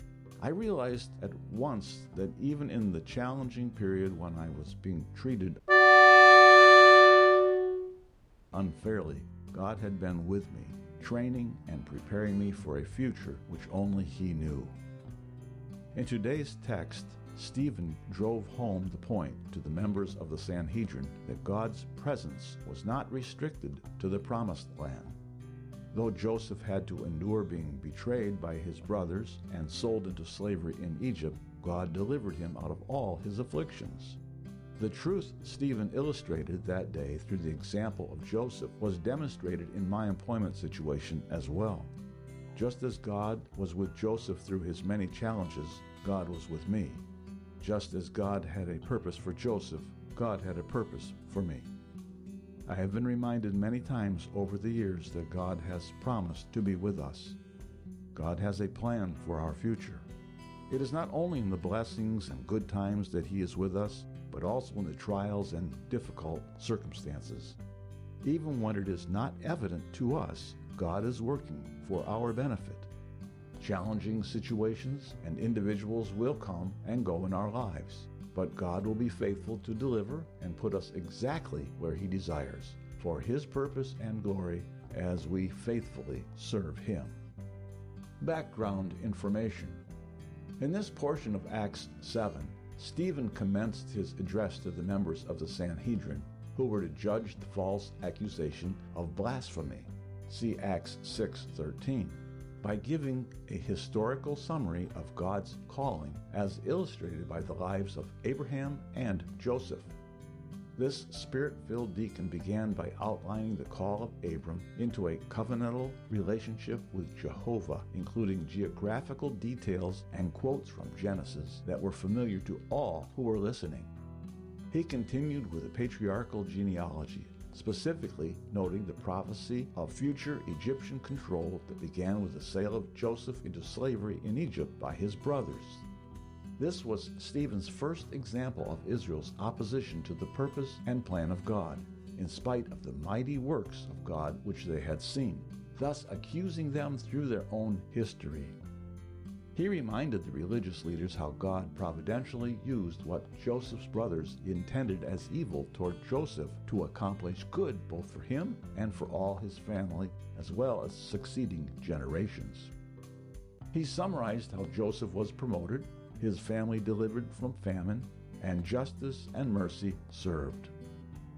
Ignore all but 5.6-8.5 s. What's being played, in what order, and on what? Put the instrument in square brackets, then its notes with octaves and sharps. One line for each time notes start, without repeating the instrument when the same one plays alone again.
[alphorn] F#4 [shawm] D5